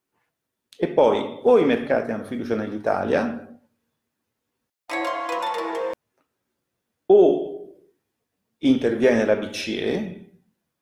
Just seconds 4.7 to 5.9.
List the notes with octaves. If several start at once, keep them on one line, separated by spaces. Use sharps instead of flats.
D3 E4 C#5 F#5
F5 C6 C#6
F#3 B4
F#3 A5
G#3 E4 A#4
F#3 C5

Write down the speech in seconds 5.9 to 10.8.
o interviene la BCE